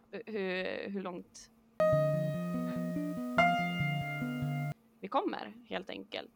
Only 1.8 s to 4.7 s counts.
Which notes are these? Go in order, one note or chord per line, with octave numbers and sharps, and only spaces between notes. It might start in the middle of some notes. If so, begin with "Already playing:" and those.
Already playing: F3 D#5
D3
F3
F3
B3
F3
D4
B3
F3 F5
F3
D3
D3
B3
D3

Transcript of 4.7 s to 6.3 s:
vi kommer helt enkelt.